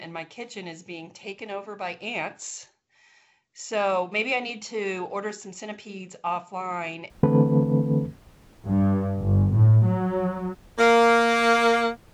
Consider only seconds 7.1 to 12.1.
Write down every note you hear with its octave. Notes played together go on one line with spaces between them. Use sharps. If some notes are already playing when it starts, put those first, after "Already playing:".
D3 E3 A3 C4 A4 B4
G2
G1
A2
F#3
A#3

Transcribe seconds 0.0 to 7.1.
and my kitchen is being taken over by ants. So maybe I need to order some centipedes offline